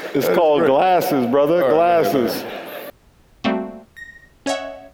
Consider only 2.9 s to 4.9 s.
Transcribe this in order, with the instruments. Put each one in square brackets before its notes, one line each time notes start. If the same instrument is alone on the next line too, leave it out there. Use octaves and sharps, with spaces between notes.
[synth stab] G3 A3 A#3 C4 F#4
A#6
C#4 C#5 D#5 E5 F#5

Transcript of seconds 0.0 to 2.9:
It's called glasses, brother. All right, glasses.